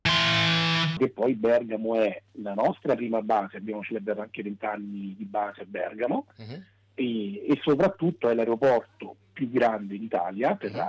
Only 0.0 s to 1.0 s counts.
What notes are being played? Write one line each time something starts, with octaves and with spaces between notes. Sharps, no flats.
E3 C6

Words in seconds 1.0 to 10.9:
che poi Bergamo è la nostra prima base, abbiamo celebrato anche 20 anni di base a Bergamo mhm, e, e soprattutto è l'aeroporto più grande d'Italia per uh-huh.